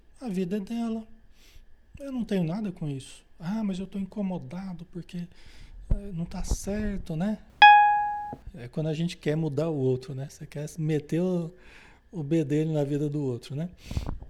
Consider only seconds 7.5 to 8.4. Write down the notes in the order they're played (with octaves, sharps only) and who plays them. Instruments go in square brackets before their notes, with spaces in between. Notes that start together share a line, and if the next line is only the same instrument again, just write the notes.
[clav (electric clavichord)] G#5